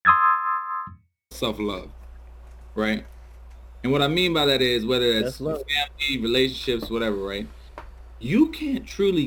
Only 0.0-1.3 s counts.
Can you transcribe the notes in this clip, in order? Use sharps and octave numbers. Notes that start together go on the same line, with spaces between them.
C6 D#6 E6 G#6 A6